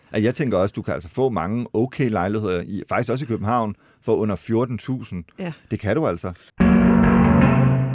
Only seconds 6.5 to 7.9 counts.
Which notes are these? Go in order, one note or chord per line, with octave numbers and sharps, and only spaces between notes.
D#2 F#3 A#3
F1
F1
C#2
C3